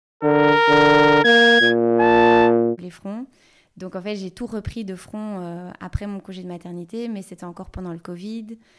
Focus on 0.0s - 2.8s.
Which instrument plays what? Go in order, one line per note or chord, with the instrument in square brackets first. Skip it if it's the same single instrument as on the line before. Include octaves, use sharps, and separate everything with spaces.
[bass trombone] D3 [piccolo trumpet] A#4
[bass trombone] D3
[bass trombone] A#3 [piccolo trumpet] G#6
[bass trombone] A#2
[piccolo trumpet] A5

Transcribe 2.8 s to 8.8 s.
les fronts. Donc en fait, j'ai tout repris de front euh, après mon congé de maternité, mais c'était encore pendant le Covid,